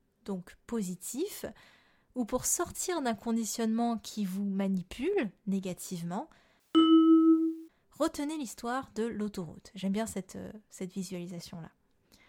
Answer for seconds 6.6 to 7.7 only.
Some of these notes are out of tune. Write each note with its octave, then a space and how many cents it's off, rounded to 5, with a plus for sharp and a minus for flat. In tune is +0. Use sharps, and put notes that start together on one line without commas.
E4 -30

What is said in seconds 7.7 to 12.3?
retenez l'histoire de l'autoroute. J'aime bien cette, euh, cette visualisation-là.